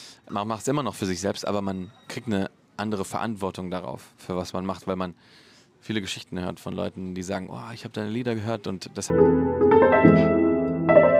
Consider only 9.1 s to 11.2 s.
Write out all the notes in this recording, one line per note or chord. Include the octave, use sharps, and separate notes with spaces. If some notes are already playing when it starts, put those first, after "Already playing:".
Already playing: F1 F2 C3 E3 A4 B4
G#4
G#4
A4
C5
E5
F2 E3 G#3
E5
D5
C5